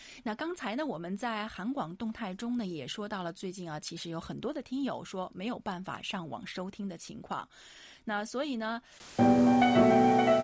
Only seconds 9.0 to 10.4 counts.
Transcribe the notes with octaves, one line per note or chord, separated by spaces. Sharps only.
E2 B2 G3 B3 G5
G5
F#5
B2 F#3 A3 E5
G5
G5
F#5
E5